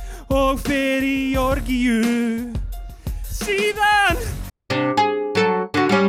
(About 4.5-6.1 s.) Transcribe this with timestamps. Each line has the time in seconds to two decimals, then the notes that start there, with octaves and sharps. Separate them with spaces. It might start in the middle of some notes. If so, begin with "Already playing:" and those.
4.70 C3 D4
4.97 G#4
5.35 F#3 A4
5.74 D3 F#4
5.89 G3 C#4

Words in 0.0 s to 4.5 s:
og fer í orgíu. Síðan